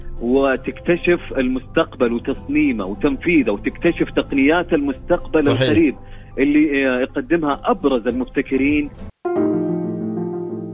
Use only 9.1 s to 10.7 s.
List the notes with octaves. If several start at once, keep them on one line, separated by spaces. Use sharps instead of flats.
F4
A2 D#4 G4
F3
F3
A2
A2
F3
F3
A2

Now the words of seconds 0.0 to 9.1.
وتكتشف المستقبل وتصميمه وتنفيذه وتكتشف تقنيات المستقبل صحيح. القريب اللي آه، يقدمها أبرز المبتكرين